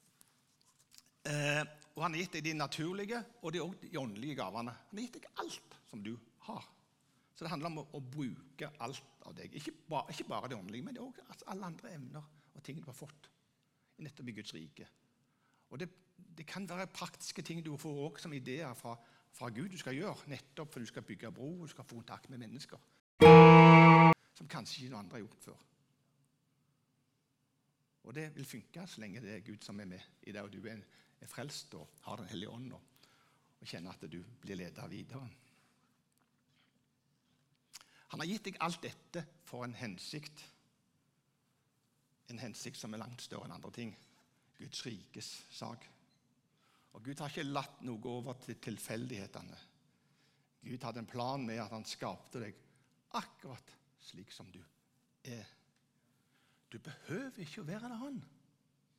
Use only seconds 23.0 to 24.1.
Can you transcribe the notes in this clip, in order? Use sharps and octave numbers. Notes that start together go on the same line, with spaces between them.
E3 A#4 G#5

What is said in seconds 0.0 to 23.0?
Eh, og Han har gitt deg de naturlige og de, de åndelige gavene. Han har gitt deg alt som du har. Så det handler om å, å bruke alt av deg. Ikke bare, ikke bare det åndelige, men også altså alle andre evner og ting du har fått nettopp i Guds rike. Og det, det kan være praktiske ting du får også som ideer fra, fra, Gud du skal gjøre, nettopp for du skal bygge bro og du skal få kontakt med mennesker